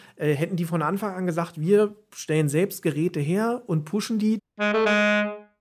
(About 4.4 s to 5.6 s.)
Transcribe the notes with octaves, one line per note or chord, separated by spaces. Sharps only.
G#3
A3
G#3